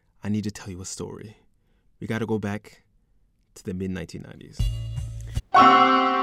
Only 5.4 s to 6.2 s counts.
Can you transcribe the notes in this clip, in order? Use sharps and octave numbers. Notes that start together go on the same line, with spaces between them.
C4 G4 F#5 C#6 E6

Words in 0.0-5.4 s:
I need to tell you a story. We got to go back to the mid 1990s.